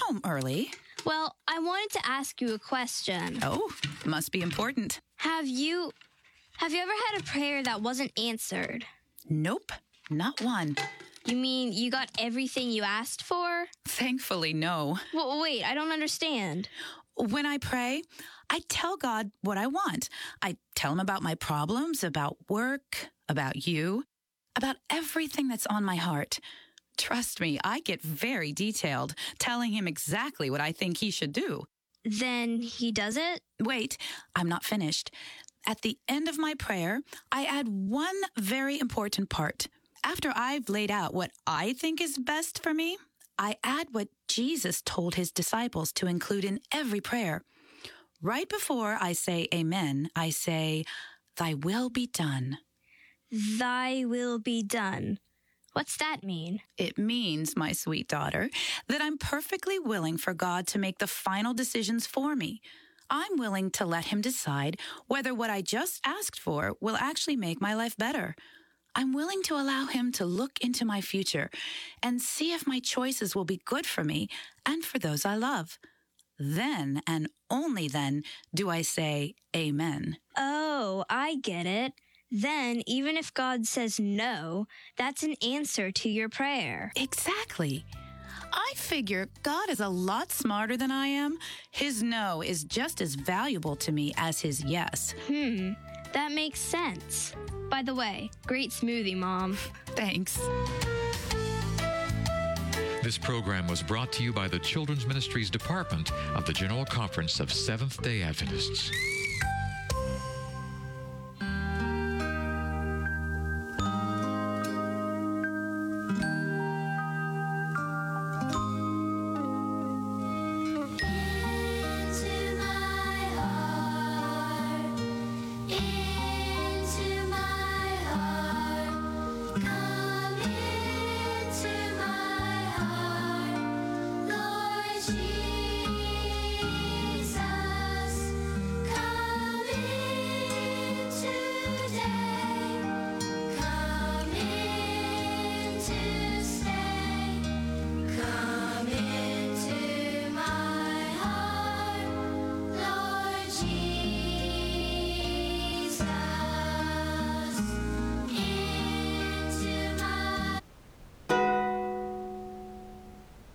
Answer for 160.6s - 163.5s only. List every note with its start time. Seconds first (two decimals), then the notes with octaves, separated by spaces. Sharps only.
161.29 G#3 F#4 B4